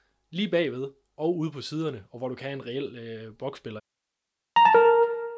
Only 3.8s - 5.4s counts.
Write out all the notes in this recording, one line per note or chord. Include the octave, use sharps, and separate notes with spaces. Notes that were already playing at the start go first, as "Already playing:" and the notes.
A#5
A5
A#4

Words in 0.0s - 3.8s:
lige bagved og ude på siderne, og hvor du kan have en reel øh, boksspiller